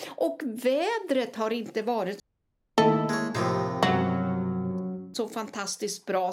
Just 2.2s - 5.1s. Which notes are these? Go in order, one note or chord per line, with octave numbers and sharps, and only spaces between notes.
D#3 A3 A#3 E4 A4 D#5
G#3 A#3 C#5
D#2 A2 C3 F3 D#4
G2 C3 F#3 C#4 F#4